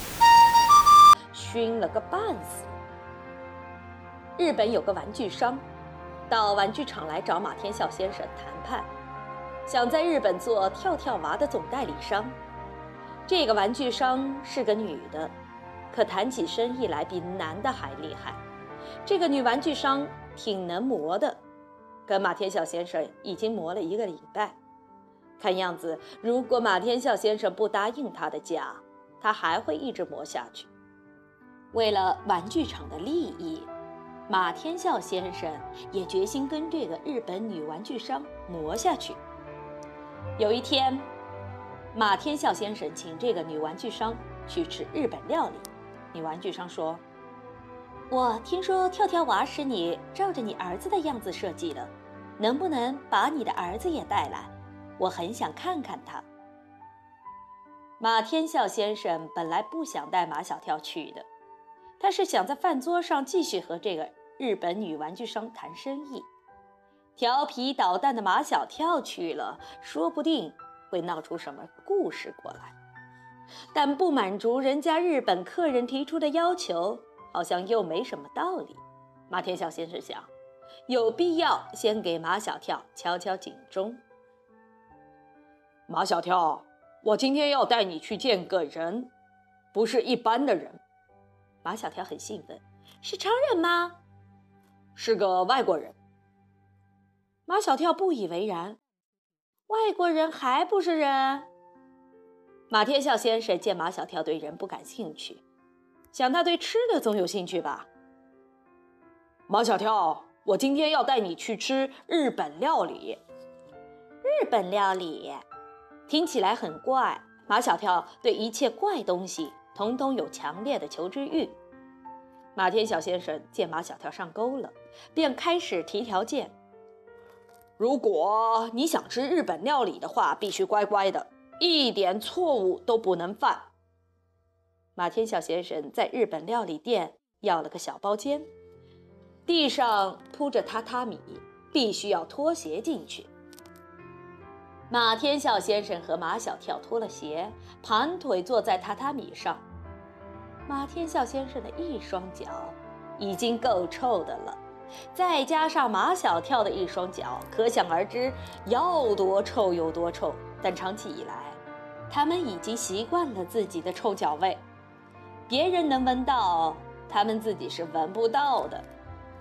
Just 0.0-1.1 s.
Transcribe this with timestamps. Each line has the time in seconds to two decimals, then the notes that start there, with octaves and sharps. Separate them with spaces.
0.21 A#5
0.54 A#5
0.69 D6
0.85 D6